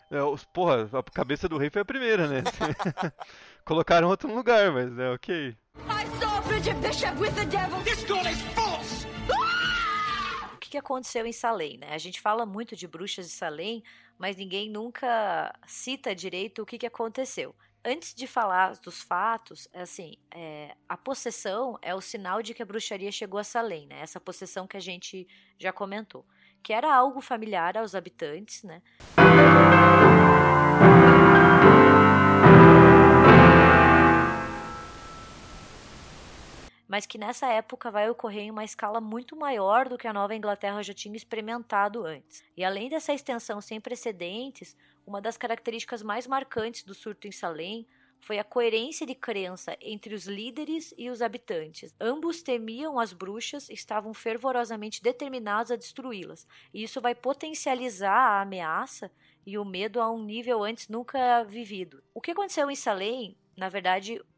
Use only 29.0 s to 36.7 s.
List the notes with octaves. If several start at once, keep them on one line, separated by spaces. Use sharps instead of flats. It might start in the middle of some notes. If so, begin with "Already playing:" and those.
G1 G2 E3 B4
D5
C5
C5
F2 D3 A3
G1 F2 C3 E3 G3
F6
G6
G2 D3 A3 C4
E1 E2 C3 E3 G3
E2 C3 F3 A3 C4 E6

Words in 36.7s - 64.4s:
Mas que nessa época vai ocorrer em uma escala muito maior do que a Nova Inglaterra já tinha experimentado antes. E além dessa extensão sem precedentes, uma das características mais marcantes do surto em Salem foi a coerência de crença entre os líderes e os habitantes. Ambos temiam as bruxas e estavam fervorosamente determinados a destruí-las. E isso vai potencializar a ameaça e o medo a um nível antes nunca vivido. O que aconteceu em Salem, na verdade,